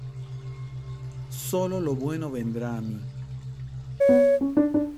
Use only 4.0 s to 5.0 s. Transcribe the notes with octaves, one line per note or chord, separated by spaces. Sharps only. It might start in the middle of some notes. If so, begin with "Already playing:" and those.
Already playing: C#5
B3
C#4
D4
D4